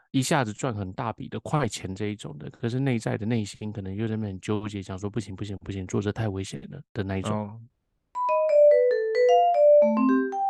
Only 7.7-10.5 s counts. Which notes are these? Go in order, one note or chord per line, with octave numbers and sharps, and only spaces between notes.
B5
D#5
D5
B4
A4
B4
F5
D5
A3
C4
G4
G5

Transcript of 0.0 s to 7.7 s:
一下子赚很大笔的快钱这一种的，可是内在的内心可能又在那很纠结，想说不行不行不行，做这太危险了的那一种。